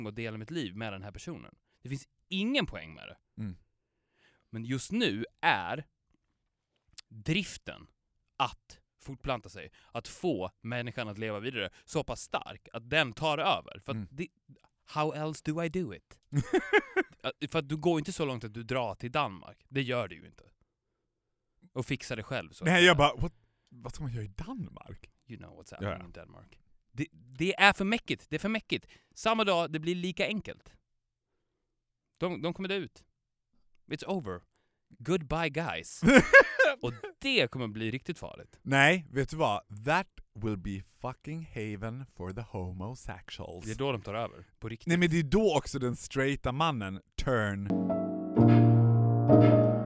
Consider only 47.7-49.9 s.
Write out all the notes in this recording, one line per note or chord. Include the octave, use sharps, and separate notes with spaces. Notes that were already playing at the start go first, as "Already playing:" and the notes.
Already playing: G#2 F#3 A#3 C#4 E5
E5
A#1 A#2 A#3 E4
A#1 A#2 G#3 D#4 D#5
D#5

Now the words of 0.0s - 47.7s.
med att dela mitt liv med den här personen. Det finns ingen poäng med det. Mm. Men just nu är driften att fortplanta sig, att få människan att leva vidare så pass stark att den tar över. För att Mm. det, how else do I do it? För att du går inte så långt att du drar till Danmark. Det gör du ju inte. Och fixar det själv. Så Nej, jag bara, what, vad ska man göra i Danmark? You know what's happening ja. in Denmark. Det, det är för mäckigt. Det är för mäckigt. Samma dag, det blir lika enkelt. De, de kommer dö ut. It's over. Goodbye guys. Och det kommer bli riktigt farligt. Nej, vet du vad? That will be fucking haven for the homosexuals. Det är då de tar över. På riktigt. Nej men det är då också den straighta mannen turn